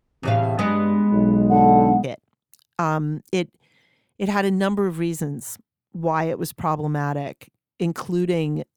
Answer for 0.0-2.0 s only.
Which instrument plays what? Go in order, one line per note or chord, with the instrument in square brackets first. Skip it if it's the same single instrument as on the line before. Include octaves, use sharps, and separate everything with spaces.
[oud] E2 A2 F5 [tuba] C3
[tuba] G2 [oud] G#3 B3
[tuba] B1
[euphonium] D3 [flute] F#5